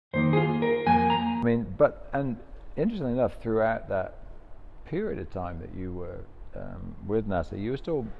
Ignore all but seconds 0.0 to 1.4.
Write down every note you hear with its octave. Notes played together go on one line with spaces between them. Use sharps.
F2 D#3 A#3 D#4 C5
G#4
F4
A#4
F2 F3 A#3 G#5
A#5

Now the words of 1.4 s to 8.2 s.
mean, but, and interestingly enough, throughout that period of time that you were um, with NASA, you were still